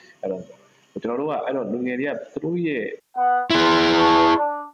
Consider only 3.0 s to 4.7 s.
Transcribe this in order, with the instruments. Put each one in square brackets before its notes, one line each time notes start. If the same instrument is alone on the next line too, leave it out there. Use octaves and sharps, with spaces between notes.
[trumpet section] B3 F#5
[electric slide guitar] E4 G#4 [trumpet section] C6
[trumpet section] B4 A5 C#6
D4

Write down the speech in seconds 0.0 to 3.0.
အဲ့တော့ကျွန်တော်တို့ကအဲ့တော့လူငယ်တွေကသူတို့ရဲ့